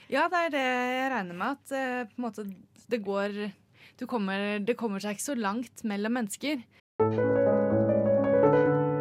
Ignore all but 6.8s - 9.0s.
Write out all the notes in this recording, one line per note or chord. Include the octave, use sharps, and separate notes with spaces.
A2 A4
B4
C#4
B4
C#5
G#3
B4
A2 C#5
D5
G#3
C#5
C#4
C#5
B4
D3 A4
B4
D3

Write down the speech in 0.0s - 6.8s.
Ja, det er det jeg regner med. At måte det går kommer, Det kommer seg ikke så langt mellom mennesker.